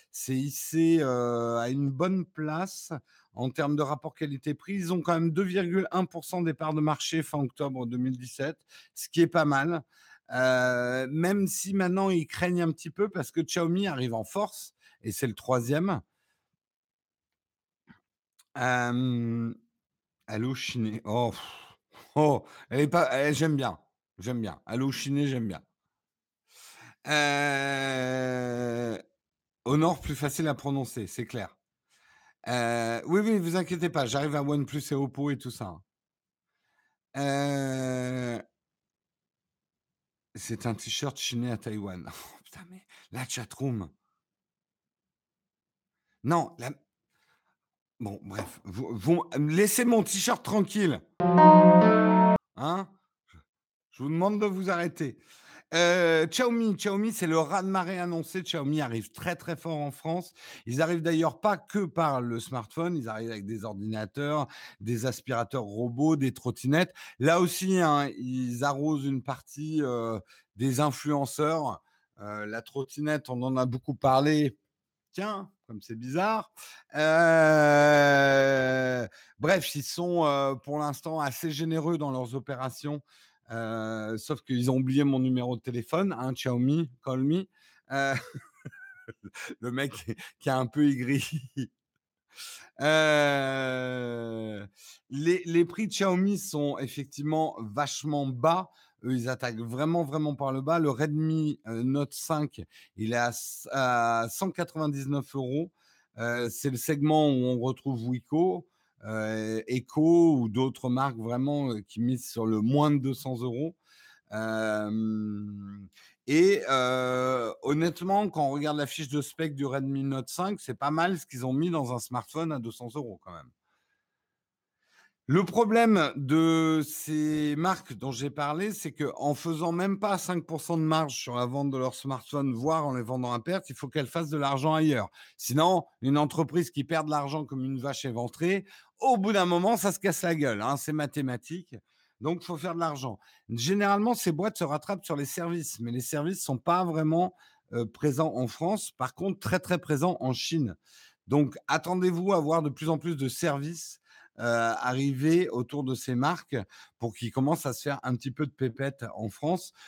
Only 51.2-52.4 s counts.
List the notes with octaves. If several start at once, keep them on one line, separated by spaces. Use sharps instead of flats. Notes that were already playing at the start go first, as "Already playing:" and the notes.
Already playing: F3 F#3
D#4
F#3 A3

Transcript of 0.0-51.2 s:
hissé euh, à une bonne place en termes de rapport qualité-prix. Ils ont quand même 2,1% des parts de marché fin octobre 2017, ce qui est pas mal. Euh, même si maintenant ils craignent un petit peu parce que Xiaomi arrive en force et c'est le troisième. Allô Chiné. Oh, oh, elle est pas. J'aime bien. J'aime bien. Chiné, j'aime bien. Euh, Honor, plus facile à prononcer, c'est clair. Euh, oui, oui, vous inquiétez pas, j'arrive à OnePlus et Oppo et tout ça. Euh, c'est un t-shirt chiné à Taïwan. Oh, putain, mais la chatroom. Non, la... bon, bref, vous, vous laissez mon t-shirt tranquille,